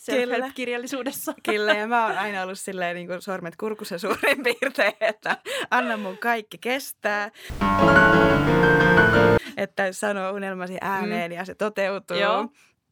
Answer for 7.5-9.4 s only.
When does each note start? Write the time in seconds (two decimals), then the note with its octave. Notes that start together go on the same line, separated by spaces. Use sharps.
7.61 G2
7.79 E3 A3 C#4
7.88 F6
7.96 G2 F#6
8.12 E3 A3 C#4
8.30 D3
8.47 F3 A#3
8.63 D3 G6
8.80 F3 A#3 G6
8.97 A2 F#6
9.13 F3 A#3 D4 F6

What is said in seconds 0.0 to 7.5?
self-help-kirjallisuudessa. kyllä. Ja mä oon aina ollut silleen niin kuin sormet kurkussa suurin piirtein, että anna mun kaikki kestää,